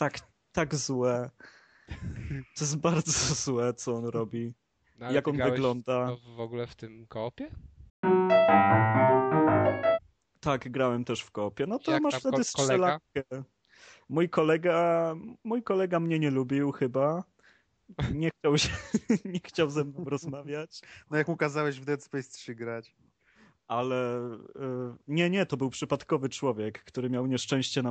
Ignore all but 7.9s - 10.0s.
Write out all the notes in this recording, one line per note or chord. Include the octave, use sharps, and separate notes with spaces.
F#3
E5
G2
A2
C3
G4
D#3
G#1
C#5
E5